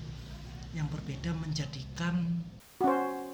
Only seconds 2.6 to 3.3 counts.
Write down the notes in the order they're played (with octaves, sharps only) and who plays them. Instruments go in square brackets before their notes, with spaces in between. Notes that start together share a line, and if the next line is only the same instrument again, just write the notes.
[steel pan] F#4
C#4
C5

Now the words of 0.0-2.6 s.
yang berbeda menjadikan